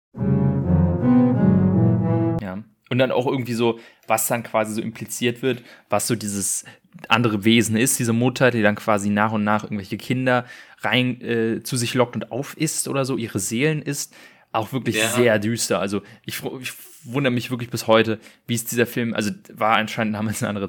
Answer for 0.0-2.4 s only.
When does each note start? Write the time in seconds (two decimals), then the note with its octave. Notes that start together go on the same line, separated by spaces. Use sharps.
0.16 F1 C#3 G3
0.63 F2 D#3 F3 F#3
1.00 A#1 C3 B3 C4
1.35 G1 G2 B2 D3 F#3 G#3
1.71 A#2 E3 F#3
2.02 A#2 E3